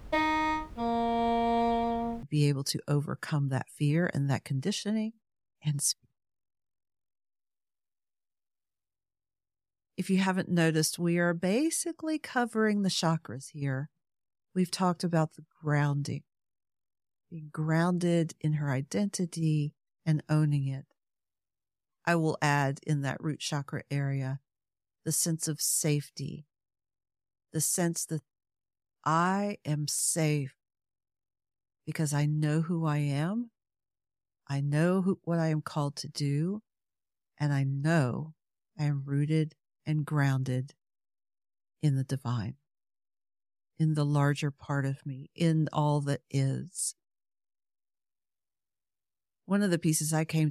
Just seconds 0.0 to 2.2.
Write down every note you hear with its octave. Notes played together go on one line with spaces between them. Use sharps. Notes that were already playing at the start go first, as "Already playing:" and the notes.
D#4
A#3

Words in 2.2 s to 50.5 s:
be able to overcome that fear and that conditioning and speak. If you haven't noticed, we are basically covering the chakras here. We've talked about the grounding, being grounded in her identity and owning it. I will add in that root chakra area the sense of safety, the sense that I am safe because I know who I am. I know who, what I am called to do. And I know I am rooted and grounded in the divine, in the larger part of me, in all that is. One of the pieces I came